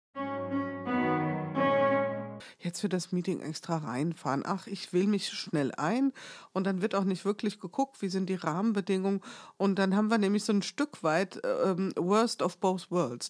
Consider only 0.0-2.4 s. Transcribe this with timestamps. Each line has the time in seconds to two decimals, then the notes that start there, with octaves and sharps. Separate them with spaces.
0.15 G#2 F#3 C#4
0.51 C#4
0.86 F#2 D#3 F#3 B3
1.57 A#2 G#3 C#4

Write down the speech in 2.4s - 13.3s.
jetzt für das Meeting extra reinfahren, ach, ich will mich schnell ein und dann wird auch nicht wirklich geguckt, wie sind die Rahmenbedingungen. Und dann haben wir nämlich so ein Stück weit ähm, Worst of both worlds.